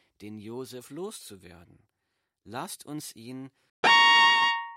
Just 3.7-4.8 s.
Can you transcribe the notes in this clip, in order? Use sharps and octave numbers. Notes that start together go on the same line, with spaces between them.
A#5 C#6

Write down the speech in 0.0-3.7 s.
den Josef loszuwerden. Lasst uns ihn